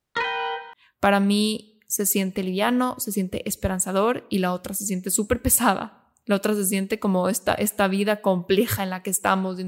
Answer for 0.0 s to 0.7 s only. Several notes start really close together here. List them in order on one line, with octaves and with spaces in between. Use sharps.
A#4 B4 G5